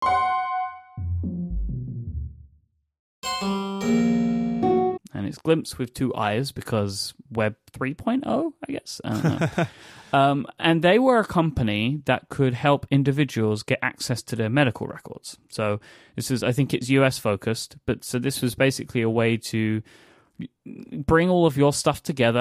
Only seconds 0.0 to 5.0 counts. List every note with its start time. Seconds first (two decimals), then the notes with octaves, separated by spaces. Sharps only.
0.02 F#5 C6
0.97 F2
1.23 F3
1.50 G1
1.69 B2
1.88 A#2
2.07 D2
3.23 C5 F#5 C6
3.41 G3
3.81 A#1 D#2 A#4
4.63 F#4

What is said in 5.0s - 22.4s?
And it's Gliimpse with two eyes because Web 3.0, I guess. I don't know. um, and they were a company that could help individuals get access to their medical records. So this is, I think it's US focused, but so this was basically a way to bring all of your stuff together.